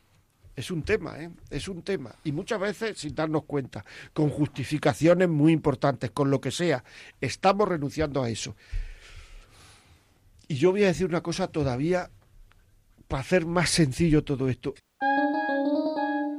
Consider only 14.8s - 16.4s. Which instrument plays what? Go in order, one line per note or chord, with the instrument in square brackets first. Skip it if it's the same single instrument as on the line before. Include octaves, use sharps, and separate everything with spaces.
[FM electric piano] C#4 [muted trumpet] G#5
[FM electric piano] D4
[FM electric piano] D#4 [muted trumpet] G#5
[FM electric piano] C#4
D4
D#4
D#4
[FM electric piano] D4 [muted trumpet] G#5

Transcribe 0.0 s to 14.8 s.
es un tema, ¿eh? es un tema. Y muchas veces sin darnos cuenta, con justificaciones muy importantes, con lo que sea, estamos renunciando a eso. Y yo voy a decir una cosa todavía para hacer más sencillo todo esto.